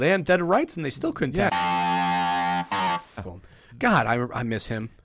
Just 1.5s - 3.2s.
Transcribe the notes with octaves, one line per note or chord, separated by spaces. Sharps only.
F2
G2
F#2
F2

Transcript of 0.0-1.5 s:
They had him dead to rights, and they still couldn't Yeah.